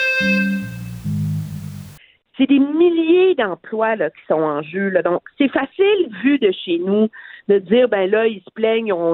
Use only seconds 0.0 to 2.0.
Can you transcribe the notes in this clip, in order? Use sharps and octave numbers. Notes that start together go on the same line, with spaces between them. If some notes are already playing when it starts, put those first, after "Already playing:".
Already playing: C5
G3 C#4
A#1
G#2 D#3 G#3
G1